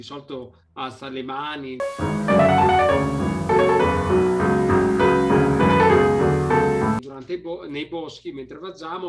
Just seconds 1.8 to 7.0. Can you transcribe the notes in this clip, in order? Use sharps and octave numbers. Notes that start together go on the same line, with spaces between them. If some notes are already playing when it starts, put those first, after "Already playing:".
Already playing: C#5
G#1 G#2 E3
F#1 F#2 D3 D5
E5
F#5
E2 B2 F#3 A5
F#5
D5
E1 D2 C#3 C#5
G#1 F#2 E3
C#2 B2 F#3 A4
C#5
A4
F#1 E2 C#3 B4
B1 B2 F#3
C#2 B2 F#3
A1 G#2 F#3
C#2 C#3 F#3 B4
E1 D2 C#3 F#3
G#1 F#2 E3 B4
B4
A4
C#2 B2 F#3 G#4
E2 D3 F#3
C#2 B2 F#3 A4
A2 E3